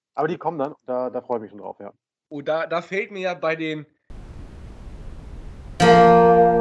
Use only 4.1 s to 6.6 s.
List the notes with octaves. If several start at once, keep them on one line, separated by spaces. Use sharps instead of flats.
F3 A#3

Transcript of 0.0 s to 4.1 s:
Aber die kommen dann, da, da freue ich mich schon drauf, ja. Oh, da, da fällt mir ja bei den,